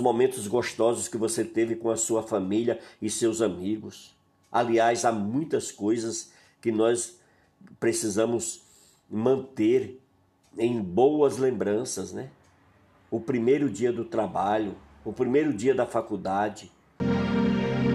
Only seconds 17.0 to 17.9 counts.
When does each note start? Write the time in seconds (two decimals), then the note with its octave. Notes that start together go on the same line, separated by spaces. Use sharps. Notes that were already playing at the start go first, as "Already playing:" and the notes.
Already playing: F2 C3 G3 A#3 A#4
17.35 A#4